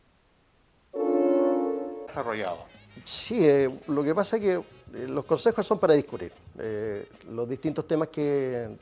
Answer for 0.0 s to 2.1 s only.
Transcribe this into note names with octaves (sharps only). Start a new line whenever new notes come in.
C#4 D4 F4 A4 A#4 C#5